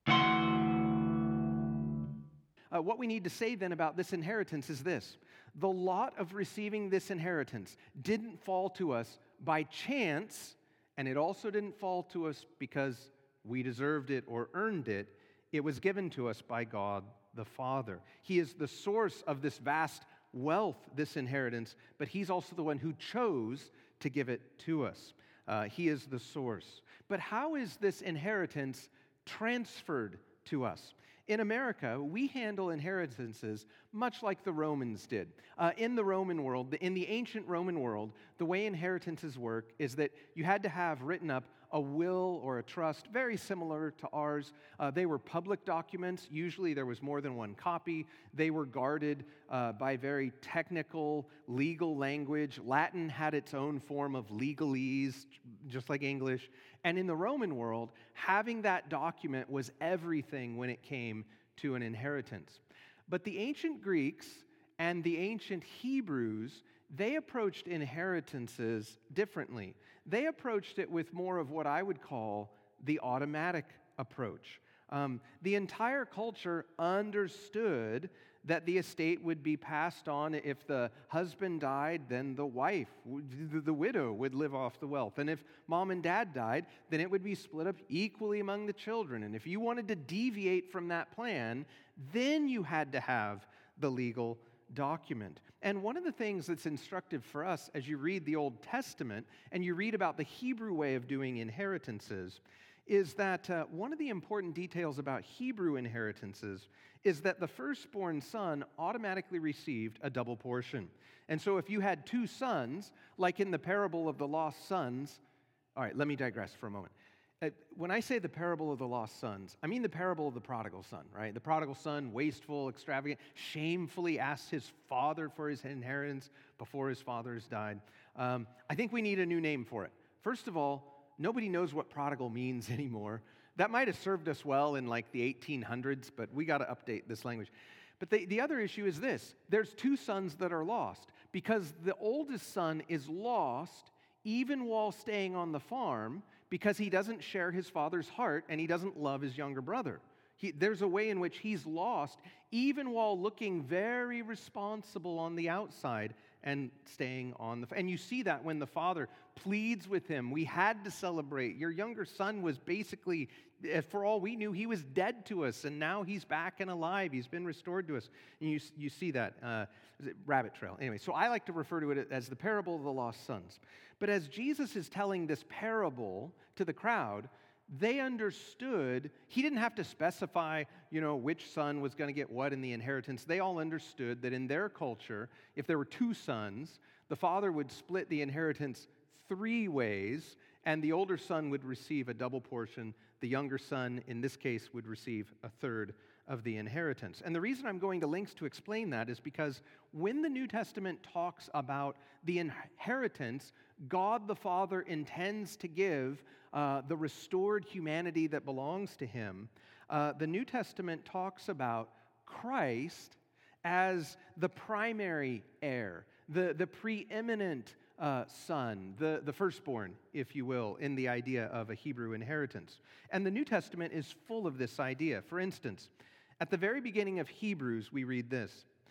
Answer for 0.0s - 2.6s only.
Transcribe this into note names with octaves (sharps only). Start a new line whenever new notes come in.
D2 E3 F#4 F#5 C6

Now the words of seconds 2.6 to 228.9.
Uh, what we need to say then about this inheritance is this the lot of receiving this inheritance didn't fall to us by chance, and it also didn't fall to us because we deserved it or earned it. It was given to us by God the Father. He is the source of this vast wealth, this inheritance, but He's also the one who chose to give it to us. Uh, he is the source. But how is this inheritance transferred to us? In America, we handle inheritances much like the Romans did. Uh, in the Roman world, in the ancient Roman world, the way inheritances work is that you had to have written up a will or a trust, very similar to ours. Uh, they were public documents. Usually there was more than one copy. They were guarded uh, by very technical legal language. Latin had its own form of legalese, just like English. And in the Roman world, having that document was everything when it came to an inheritance. But the ancient Greeks and the ancient Hebrews, they approached inheritances differently. They approached it with more of what I would call the automatic approach. Um, the entire culture understood that the estate would be passed on. If the husband died, then the wife, the widow, would live off the wealth. And if mom and dad died, then it would be split up equally among the children. And if you wanted to deviate from that plan, then you had to have the legal document. And one of the things that's instructive for us as you read the Old Testament and you read about the Hebrew way of doing inheritances is that uh, one of the important details about Hebrew inheritances is that the firstborn son automatically received a double portion. And so if you had two sons, like in the parable of the lost sons, all right, let me digress for a moment. Uh, when I say the parable of the lost sons, I mean the parable of the prodigal son, right? The prodigal son, wasteful, extravagant, shamefully asked his father for his inheritance before his fathers died. Um, I think we need a new name for it. First of all, nobody knows what prodigal means anymore. That might have served us well in like the 1800s, but we got to update this language. But the, the other issue is this there's two sons that are lost because the oldest son is lost even while staying on the farm because he doesn't share his father's heart and he doesn't love his younger brother. He, there's a way in which he's lost, even while looking very responsible on the outside and staying on the. And you see that when the father pleads with him, we had to celebrate. Your younger son was basically, eh, for all we knew, he was dead to us, and now he's back and alive. He's been restored to us. And you, you see that uh, rabbit trail. Anyway, so I like to refer to it as the parable of the lost sons. But as Jesus is telling this parable to the crowd, they understood, he didn't have to specify, you know, which son was going to get what in the inheritance. They all understood that in their culture, if there were two sons, the father would split the inheritance three ways, and the older son would receive a double portion. The younger son, in this case, would receive a third of the inheritance. And the reason I'm going to links to explain that is because when the New Testament talks about the inheritance God the Father intends to give uh, the restored humanity that belongs to him, uh, the New Testament talks about Christ as the primary heir, the, the preeminent uh, son, the, the firstborn, if you will, in the idea of a Hebrew inheritance. And the New Testament is full of this idea. For instance, at the very beginning of Hebrews, we read this.